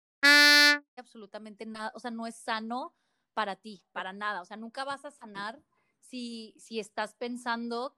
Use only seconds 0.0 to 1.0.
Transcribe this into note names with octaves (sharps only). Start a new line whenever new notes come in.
D4